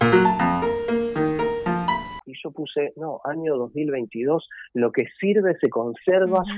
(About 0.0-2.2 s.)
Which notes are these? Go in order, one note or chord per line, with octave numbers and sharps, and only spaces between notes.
A#2
F#3
A5
F2
A#4
A#3
D#3
A#4
F3
B5